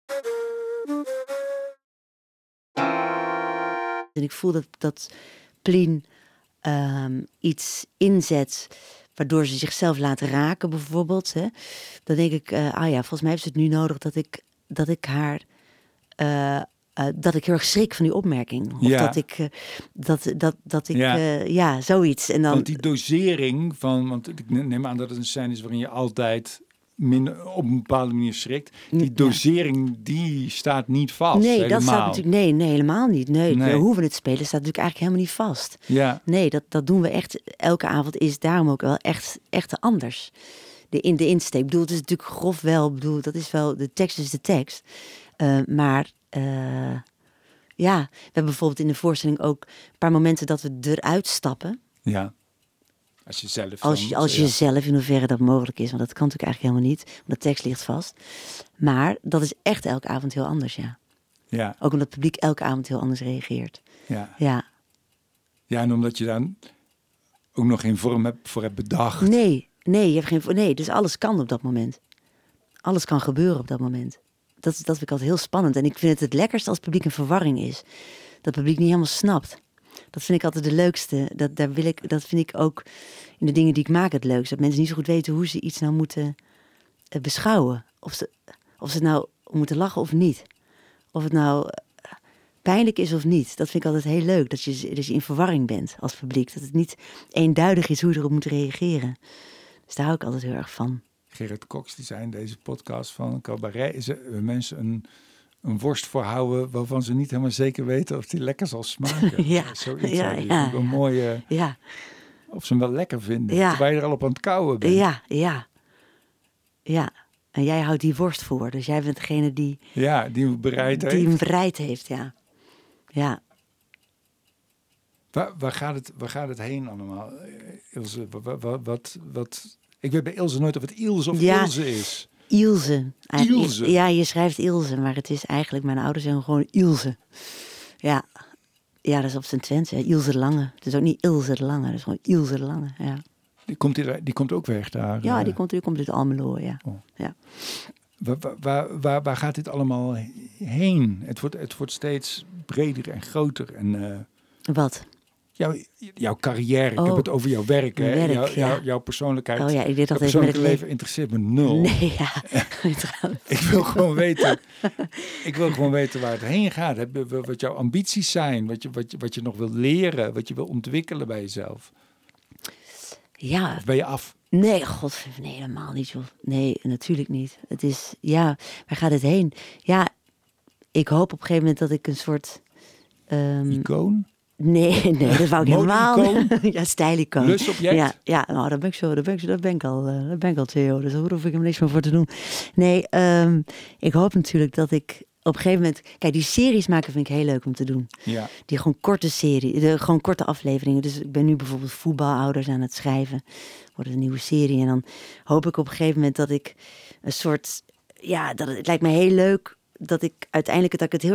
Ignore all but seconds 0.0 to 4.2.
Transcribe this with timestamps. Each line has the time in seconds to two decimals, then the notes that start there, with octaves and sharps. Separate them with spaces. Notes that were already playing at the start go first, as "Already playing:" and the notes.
0.10 C#5
0.24 A#4
0.87 D4
1.06 C5
1.28 C#5
2.77 E3 C4 C#4 F4 A#4 G5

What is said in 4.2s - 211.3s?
en ik voel dat, dat Plien ehm, iets inzet waardoor ze zichzelf laat raken bijvoorbeeld. Hè, dan denk ik, eh, ah ja, volgens mij heeft ze het nu nodig dat ik, dat ik haar... eh, eh, dat ik heel erg schrik van die opmerking. Of Ja. dat ik, dat, dat, dat ik, Ja. ja, ja zoiets. En dan, Want die dosering van, want ik neem aan dat het een scène is waarin je altijd minder, op een bepaalde manier schrikt. Die dosering, die staat niet vast. nee, helemaal. dat staat natuurlijk, nee, nee, helemaal niet. Nee, Nee. hoe we het spelen staat natuurlijk eigenlijk helemaal niet vast. Ja, Nee, dat, dat doen we echt. Elke avond is daarom ook wel echt, echt anders. De, in de insteek. Ik bedoel, het is natuurlijk grof wel. Ik bedoel, dat is wel. De tekst is de tekst. Eh, maar. eh, ja, we hebben bijvoorbeeld in de voorstelling ook een paar momenten dat we eruit stappen. ja. Als je zelf. Als als je ja. zelf, in hoeverre dat mogelijk is. Want dat kan natuurlijk eigenlijk helemaal niet. Want de tekst ligt vast. Maar dat is echt elke avond heel anders, ja. Ja, Ook omdat het publiek elke avond heel anders reageert. ja. Ja. ja, en omdat je dan ook nog geen vorm hebt, voor hebt bedacht. Nee, nee, je hebt geen, nee, dus alles kan op dat moment. Alles kan gebeuren op dat moment. Dat, is- dat vind ik altijd heel spannend. En ik vind het het lekkerst als het publiek in verwarring is. Dat het publiek niet helemaal snapt. Dat vind ik altijd de leukste. Dat, daar wil ik, dat vind ik ook in de dingen die ik maak het leukst. Dat mensen niet zo goed weten hoe ze iets nou moeten eh, beschouwen. Of ze, of ze nou moeten lachen of niet. Of het nou eh, pijnlijk is of niet. Dat vind ik altijd heel leuk. Dat je, je in verwarring bent als publiek. Dat het niet eenduidig is hoe je erop moet reageren. Dus daar hou ik altijd heel erg van. Gerrit Cox, die zei in deze podcast van cabaret, is mensen een, een worst voorhouden waarvan ze niet helemaal zeker weten of die lekker zal smaken. Ja, Zoiets ja, ja, Een mooie... Ja, of ze hem wel lekker vinden. Ja. Terwijl je er al op aan het kouwen bent. Ja, ja. Ja. En jij houdt die worst voor. Dus jij bent degene die, Ja, die bereid die heeft. hem bereid heeft, ja. Ja. Waar, waar, gaat het, waar gaat het heen allemaal, Ilse? Wat, wat, wat, ik weet bij Ilse nooit of het Ilse of. Ilse is. Ilse. Eigenlijk- Ilse? Ja, je schrijft Ilse, maar het is eigenlijk, mijn ouders zeggen gewoon Ilse. Ja. Ja, dat is op zijn Twents, hè. Ilse de Lange. Het is ook niet Ilse de Lange, dat is gewoon Ilse de Lange, ja. Die komt, die komt ook weg daar. Ja, eh. die komt, die komt uit Almelo, ja. Oh. ja. Waar, waar, waar, waar gaat dit allemaal heen? Het wordt, het wordt steeds breder en groter. En eh, Wat? Jouw, jouw carrière, ik Oh. heb het over jouw werk, hè? Werk, jouw, ja. jouw, jouw persoonlijkheid. Oh ja, ik dat even met leven interesseert me nul. Nee, ja. Ik wil gewoon weten. ik wil gewoon weten waar het heen gaat. Wat jouw ambities zijn. Wat je, wat, je, wat je nog wil leren. Wat je wil ontwikkelen bij jezelf. ja, Of ben je af? Nee, god, nee, helemaal niet, joh. Nee, natuurlijk niet. Het is, ja, waar gaat het heen? Ja, ik hoop op een gegeven moment dat ik een soort... ehm, Icoon? Nee, nee, dat wou ik helemaal? Ja, stijlicoon. Lusobject? Ja, ja nou, dat ben ik zo, dat ben ik, zo, dat ben ik al, eh, dat ben ik al jaar, dus daar hoef ik hem niks meer voor te doen. Nee, ehm, ik hoop natuurlijk dat ik op een gegeven moment... Kijk, die series maken vind ik heel leuk om te doen. Ja. Die gewoon korte serie, de, gewoon korte afleveringen. Dus ik ben nu bijvoorbeeld voetbalouders aan het schrijven. Wordt een nieuwe serie. En dan hoop ik op een gegeven moment dat ik een soort. Ja, dat het, het lijkt me heel leuk dat ik uiteindelijk dat ik het heel